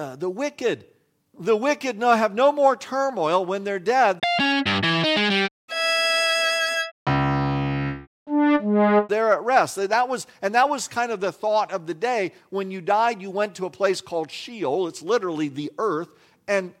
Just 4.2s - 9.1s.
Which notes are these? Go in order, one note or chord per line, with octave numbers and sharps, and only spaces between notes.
F5
C#4
G2
E3
D#4
G#3
G3
E5 G#6
C#2
D4
G#3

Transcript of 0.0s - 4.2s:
uh, the wicked. The wicked no, have no more turmoil when they're dead.